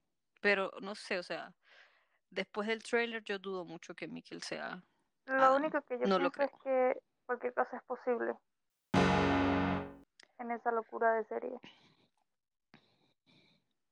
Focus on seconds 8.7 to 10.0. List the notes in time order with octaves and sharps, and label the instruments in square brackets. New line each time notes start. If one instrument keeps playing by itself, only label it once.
[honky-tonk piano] F#1 C#2 F#2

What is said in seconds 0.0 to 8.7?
Pero no sé, o sea, después del trailer yo dudo mucho que Mikkel sea Lo Adam. único que yo No lo pienso es que cualquier cosa es posible